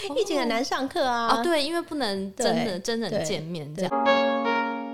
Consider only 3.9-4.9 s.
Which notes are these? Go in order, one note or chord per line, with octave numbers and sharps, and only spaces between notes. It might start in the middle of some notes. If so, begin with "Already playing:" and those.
Already playing: A#3 C#4 G#4
C#5
A#4